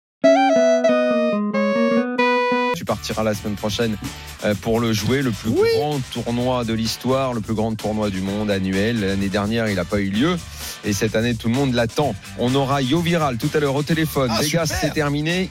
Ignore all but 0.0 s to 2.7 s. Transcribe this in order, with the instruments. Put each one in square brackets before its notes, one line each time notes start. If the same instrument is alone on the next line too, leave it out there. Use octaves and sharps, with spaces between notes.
[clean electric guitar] C#4 [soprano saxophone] E5
[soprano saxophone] G5
E5
[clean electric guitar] B3
[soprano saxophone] E5
[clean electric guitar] B3 [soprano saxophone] D#5
[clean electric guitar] A#3
G#3
[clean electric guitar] G#3 [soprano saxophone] C#5
[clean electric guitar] A#3
A#3
B3
[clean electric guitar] B3 [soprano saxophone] B4
[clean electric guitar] B3